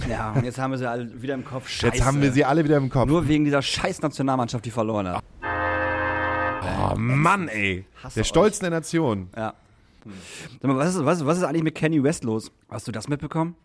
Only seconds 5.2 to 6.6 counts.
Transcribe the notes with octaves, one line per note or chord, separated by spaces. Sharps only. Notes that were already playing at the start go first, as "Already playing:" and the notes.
F2 A#2 D#4 G#4 C5 A5